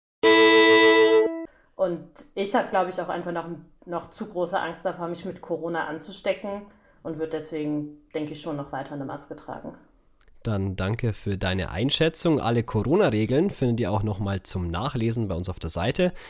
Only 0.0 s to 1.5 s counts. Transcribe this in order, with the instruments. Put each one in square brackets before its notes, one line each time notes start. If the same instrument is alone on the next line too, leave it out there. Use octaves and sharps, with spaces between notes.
[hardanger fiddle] E4 [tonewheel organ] A4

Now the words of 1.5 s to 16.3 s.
Und ich habe, glaube ich, auch einfach noch, noch zu große Angst davor, mich mit Corona anzustecken und würde deswegen, denke ich, schon noch weiter eine Maske tragen. Dann danke für deine Einschätzung. Alle Corona-Regeln findet ihr auch nochmal zum Nachlesen bei uns auf der Seite.